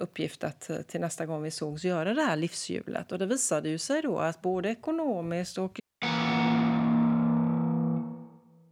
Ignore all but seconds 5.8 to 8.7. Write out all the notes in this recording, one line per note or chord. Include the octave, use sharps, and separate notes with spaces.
E3 A#3 F#5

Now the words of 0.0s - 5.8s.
uppgift att eh, till nästa gång vi sågs göra det här livshjulet. Och det visade ju sig då att både ekonomiskt och